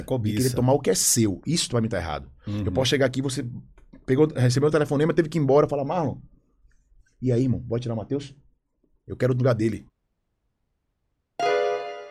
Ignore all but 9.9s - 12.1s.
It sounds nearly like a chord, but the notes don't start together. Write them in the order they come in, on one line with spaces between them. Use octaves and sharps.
F5 G#4 B4 D5